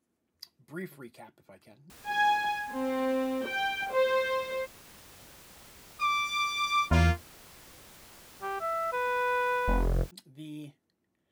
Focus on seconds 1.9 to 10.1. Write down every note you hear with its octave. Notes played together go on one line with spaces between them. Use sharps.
G#5
C4
G5
C5
D6
E2 A#3 F4
G4
E5
B4
F1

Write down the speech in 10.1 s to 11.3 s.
The